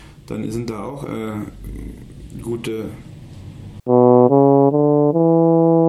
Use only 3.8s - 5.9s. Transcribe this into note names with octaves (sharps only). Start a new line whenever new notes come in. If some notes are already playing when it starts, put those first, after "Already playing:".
B2
C#3
D3
E3